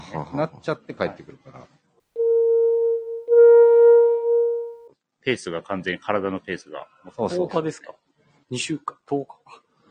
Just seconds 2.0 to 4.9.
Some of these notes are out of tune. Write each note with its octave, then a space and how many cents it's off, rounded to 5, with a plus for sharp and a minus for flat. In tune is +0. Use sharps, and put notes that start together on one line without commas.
A#4 -20
A#4 +10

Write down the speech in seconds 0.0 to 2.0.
っちゃって帰ってくるから。